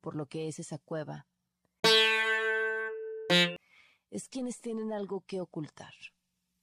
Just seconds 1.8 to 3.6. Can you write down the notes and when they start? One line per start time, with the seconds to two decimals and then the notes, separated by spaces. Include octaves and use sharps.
1.84 A3
3.30 F3